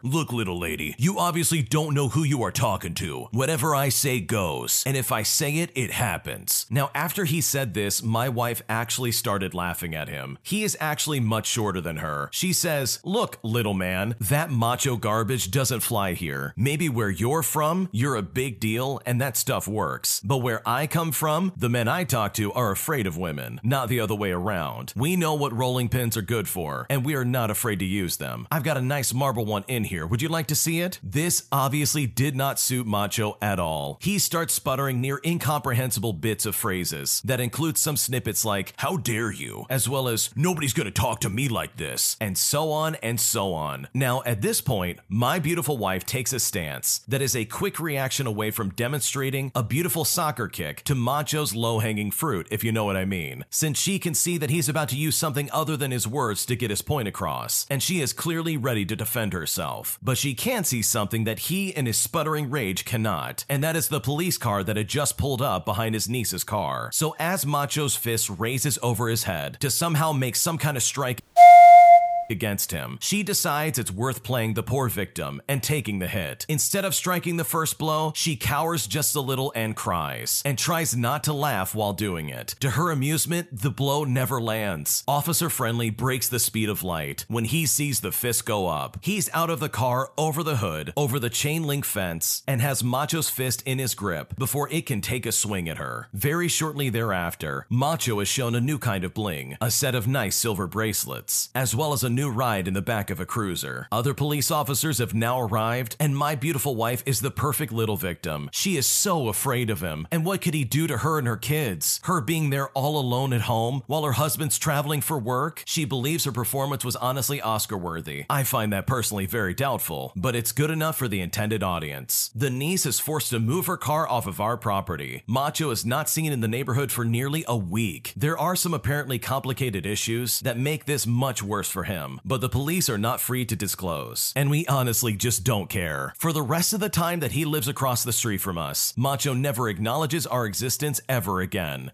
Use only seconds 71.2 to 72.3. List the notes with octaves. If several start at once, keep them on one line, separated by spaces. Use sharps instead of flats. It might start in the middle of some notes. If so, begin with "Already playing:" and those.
F5